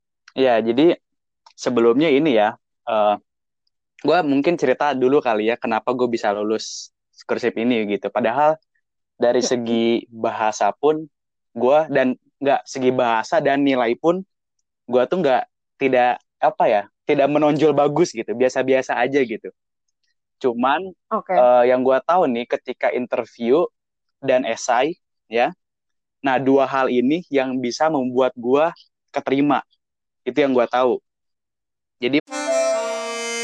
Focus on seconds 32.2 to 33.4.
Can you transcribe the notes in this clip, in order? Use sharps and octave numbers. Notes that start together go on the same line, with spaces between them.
C4 D4
C4 E5
A#3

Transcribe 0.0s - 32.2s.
Iya, jadi sebelumnya ini ya, uh, eh, gue mungkin cerita dulu kali ya kenapa gue bisa lulus skripsi ini gitu. Padahal dari segi bahasa pun gue dan nggak segi bahasa dan nilai pun gue tuh nggak tidak apa ya tidak menonjol bagus gitu. Biasa-biasa aja gitu cuman Oke. eh, yang gue tahu nih ketika interview dan esai ya. Nah dua hal ini yang bisa membuat gue keterima. Itu yang gue tahu. Jadi